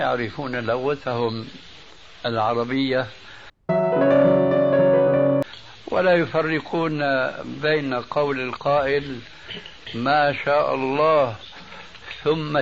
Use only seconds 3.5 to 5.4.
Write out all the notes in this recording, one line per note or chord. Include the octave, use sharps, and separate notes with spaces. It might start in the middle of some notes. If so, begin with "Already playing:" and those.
F#3 E5
C#3 B4
C#5
D5
F#3
C#3 D5
C#5
F#3
B4
C#3
D5